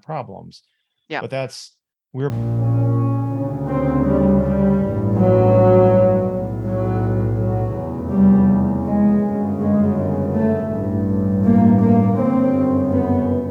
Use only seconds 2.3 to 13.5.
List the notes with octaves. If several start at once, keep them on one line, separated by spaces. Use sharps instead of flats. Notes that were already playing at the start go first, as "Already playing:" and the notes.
Already playing: A#1 A#2
C#4
D2 C#3
C4
G3
G3
A1 G2
F#3
B1 A2
F#3
F#3
F1 E2 C#3
G3
G#3
G1 F#2 C#3
G#3
A3
A1 G2
A#3
A#3
G1 F#2 C#3 C4
B3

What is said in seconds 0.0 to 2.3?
problems. Yeah. But that's we're